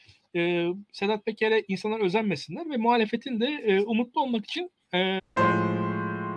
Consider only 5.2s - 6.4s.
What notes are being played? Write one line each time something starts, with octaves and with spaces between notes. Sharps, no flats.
A2 F3 G#3 C5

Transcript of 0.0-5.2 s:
E, Sedat Peker'e insanlar özenmesinler ve muhalefetin de e, umutlu olmak için e,